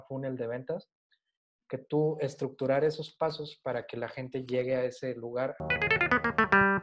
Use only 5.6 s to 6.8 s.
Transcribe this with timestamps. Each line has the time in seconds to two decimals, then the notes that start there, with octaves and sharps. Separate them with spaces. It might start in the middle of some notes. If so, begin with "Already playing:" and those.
Already playing: D#2 D#3 F#3
5.70 B4
5.82 G#4
5.91 A4
6.01 F4
6.11 B3
6.24 A#3
6.38 A3
6.52 G3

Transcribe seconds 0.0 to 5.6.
funnel de ventas, que tú estructurar esos pasos para que la gente llegue a ese lugar,